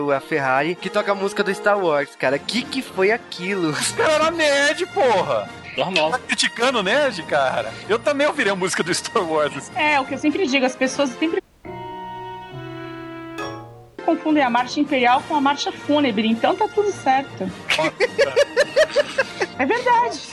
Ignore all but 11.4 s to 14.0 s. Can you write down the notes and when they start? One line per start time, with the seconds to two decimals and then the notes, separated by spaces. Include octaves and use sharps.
11.65 B1 F4 F#4 A#5 C7
12.51 C3 E4
13.38 A#2 G#4 C#5 F#5 C#6